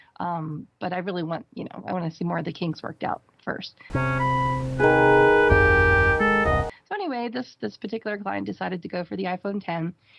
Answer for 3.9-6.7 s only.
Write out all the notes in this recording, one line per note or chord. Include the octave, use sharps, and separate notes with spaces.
C3 C#4
B5
D#3 G#4 B4
D1 G1 F2 G4
G#3 A4
E1 C2 G2 D#5 F#5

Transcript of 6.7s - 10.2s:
So anyway, this this particular client decided to go for the iPhone 10,